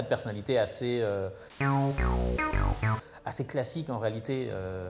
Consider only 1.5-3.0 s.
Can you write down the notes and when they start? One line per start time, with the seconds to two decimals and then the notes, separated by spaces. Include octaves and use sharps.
1.60 C#3
1.98 B1
2.38 D#4
2.53 G1
2.83 A2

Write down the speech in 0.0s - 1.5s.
de personnalité assez,